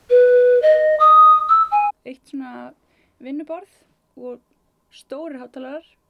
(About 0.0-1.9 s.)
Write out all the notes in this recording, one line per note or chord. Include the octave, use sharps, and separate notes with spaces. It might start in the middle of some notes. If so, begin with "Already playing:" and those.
B4
D#5
D#6
E6
G#5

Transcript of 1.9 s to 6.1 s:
eitt svona vinnuborð og stóri hátalarar,